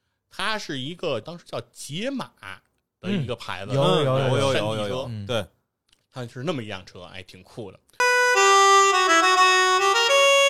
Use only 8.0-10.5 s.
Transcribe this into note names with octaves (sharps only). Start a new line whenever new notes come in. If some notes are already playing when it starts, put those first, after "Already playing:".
Already playing: B4
G4
F#4
E4
F#4
F#4
G4
A#4
C#5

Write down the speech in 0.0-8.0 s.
它是一个当时叫杰马的一个牌子，有有有有有有有，嗯对，他是那么一辆车，哎，挺酷的。